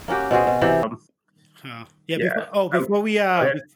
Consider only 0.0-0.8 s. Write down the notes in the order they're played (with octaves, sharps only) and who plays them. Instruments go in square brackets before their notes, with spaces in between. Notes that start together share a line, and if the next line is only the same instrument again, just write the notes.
[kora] A#3 C#4 F#4 G4
B2 C4 F#4 G#4
B2
C3 E3 G4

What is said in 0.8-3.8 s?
Um, Uh, yeah. Yeah. Before, oh, before we uh,